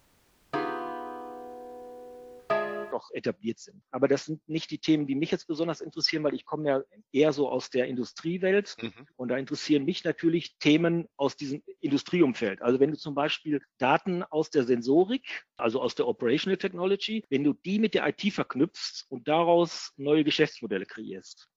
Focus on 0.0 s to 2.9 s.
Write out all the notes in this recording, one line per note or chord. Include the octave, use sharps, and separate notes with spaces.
B3 D#4 F4 G4 G#4
G#3 F4 G#4 D5 E5 A5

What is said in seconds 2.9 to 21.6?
auch etabliert sind. Aber das sind nicht die Themen, die mich jetzt besonders interessieren, weil ich komme ja eher so aus der Industriewelt mhm. und da interessieren mich natürlich Themen aus diesem Industrieumfeld. Also wenn du zum Beispiel Daten aus der Sensorik, also aus der Operational Technology, wenn du die mit der IT verknüpfst und daraus neue Geschäftsmodelle kreierst.